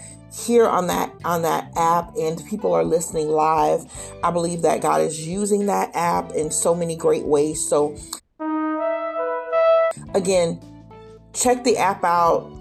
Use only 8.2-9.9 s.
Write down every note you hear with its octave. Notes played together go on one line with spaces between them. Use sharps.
D#4
E5
B4
E5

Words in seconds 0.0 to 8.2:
here on that on that app and people are listening live. I believe that god is using that app in so many great ways. So